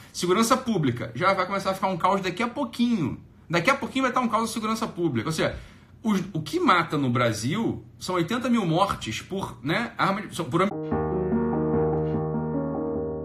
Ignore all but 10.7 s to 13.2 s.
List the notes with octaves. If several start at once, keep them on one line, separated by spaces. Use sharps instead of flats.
D#3
D#2
F#3
A#3
D#3
D#2
D#3
D#2
A#3
C#4
D#3
D#2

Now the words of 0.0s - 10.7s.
Segurança pública já vai começar a ficar um caos daqui a pouquinho. Daqui a pouquinho vai estar um caos de segurança pública. Ou seja, o, o que mata no Brasil são 80 mil mortes por, né, arma de, por